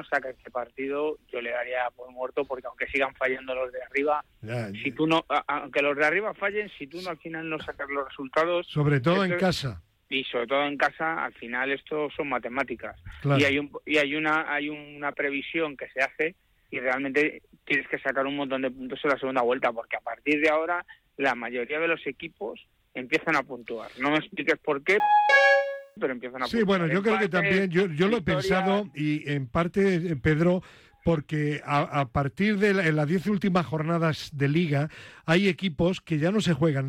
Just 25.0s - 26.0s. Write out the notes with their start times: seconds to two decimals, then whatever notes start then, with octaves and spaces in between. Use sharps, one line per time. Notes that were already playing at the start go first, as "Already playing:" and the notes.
Already playing: G#5
25.29 C#5 G5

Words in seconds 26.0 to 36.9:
pero empiezan a puntuar. Sí, bueno, yo creo que también, yo, yo lo he pensado y en parte, Pedro, porque a, partir de las diez últimas jornadas de liga hay equipos que ya no se juegan